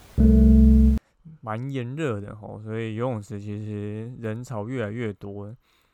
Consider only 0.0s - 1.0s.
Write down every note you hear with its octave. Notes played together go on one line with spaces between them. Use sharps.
C2 A3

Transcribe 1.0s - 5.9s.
蛮炎热的吼，所以游泳池其实人潮越来越多。